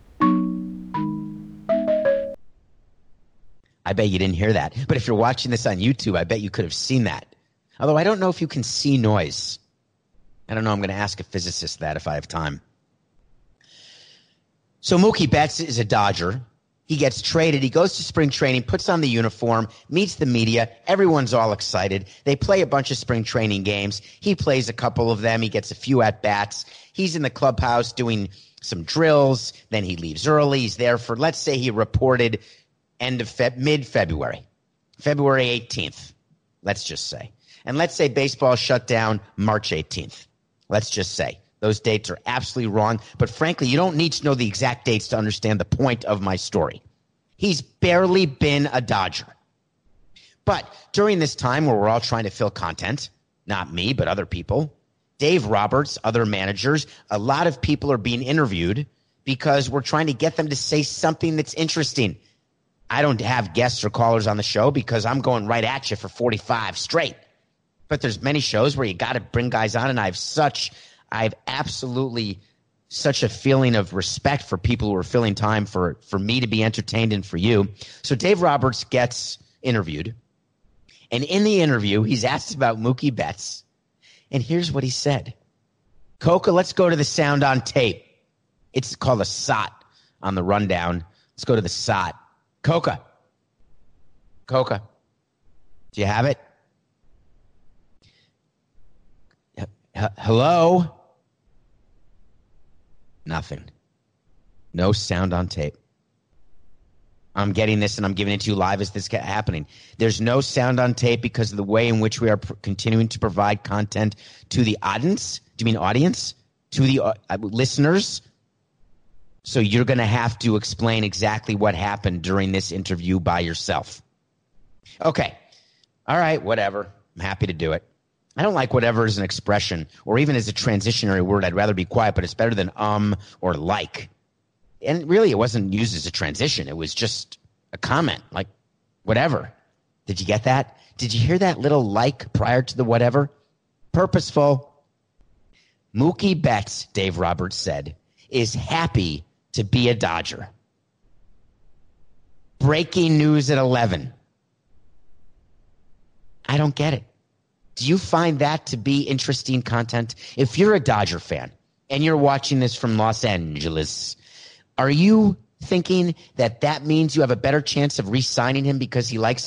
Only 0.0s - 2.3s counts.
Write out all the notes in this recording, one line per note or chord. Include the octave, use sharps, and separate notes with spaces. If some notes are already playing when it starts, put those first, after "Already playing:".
F#3 B3 D#4 C#6
D#3 G#3 D#4 B5
G#3 B3 D#4 E5
D#5
C#5